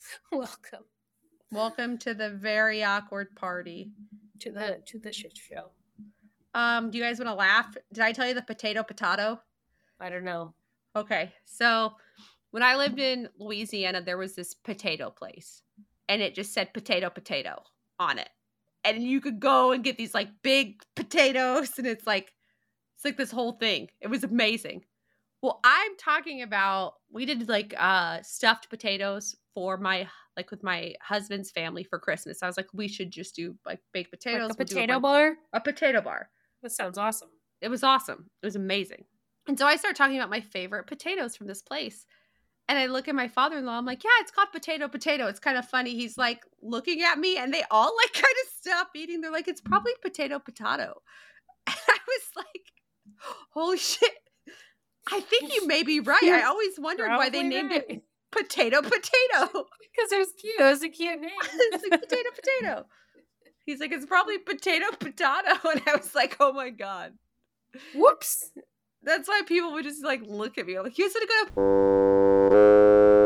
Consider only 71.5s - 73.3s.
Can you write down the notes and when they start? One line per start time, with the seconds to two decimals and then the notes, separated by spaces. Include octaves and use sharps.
71.57 G2
72.50 G2
72.54 G#2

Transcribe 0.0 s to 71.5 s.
welcome Welcome to the very awkward party. to the to the shit show. Um, do you guys want to laugh? Did I tell you the potato potato? I don't know. Okay, so when I lived in Louisiana, there was this potato place, and it just said potato potato on it, and you could go and get these like big potatoes, and it's like it's like this whole thing. It was amazing. Well, I'm talking about we did like uh stuffed potatoes for my like with my husband's family for Christmas. I was like, we should just do like baked potatoes. like a We'll potato bunch- bar. a potato bar. That sounds awesome. It was awesome. It was amazing. And so I start talking about my favorite potatoes from this place. And I look at my father in law. I'm like, yeah, it's called potato potato. It's kind of funny. He's like looking at me, and they all like kind of stop eating. They're like, it's mm-hmm. probably potato potato. And I was like, holy shit. I think you may be right. I always wondered why they named right. it potato potato. because it was cute. It was a cute name. it's like potato potato. He's like, it's probably potato potato. And I was like, oh my God. Whoops. That's why people would just like look at me like, you said to go to